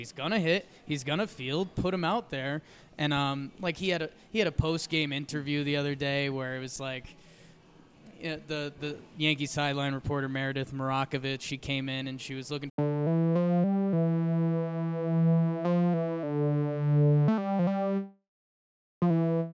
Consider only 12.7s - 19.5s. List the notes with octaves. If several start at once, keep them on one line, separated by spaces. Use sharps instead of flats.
D3
E3
F3
G3
E3
F3
E3
D3
A3
G3
F3
G3
F3
E3